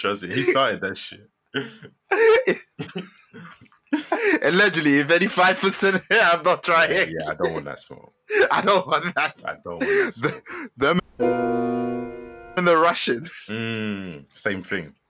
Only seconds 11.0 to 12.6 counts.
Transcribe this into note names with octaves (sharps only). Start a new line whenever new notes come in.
B2 F4 A#4 B4